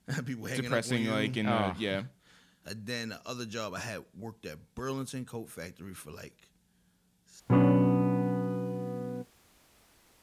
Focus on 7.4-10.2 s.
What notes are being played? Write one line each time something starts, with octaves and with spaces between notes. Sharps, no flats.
B2 F#3 G#3 B3 C#4 D4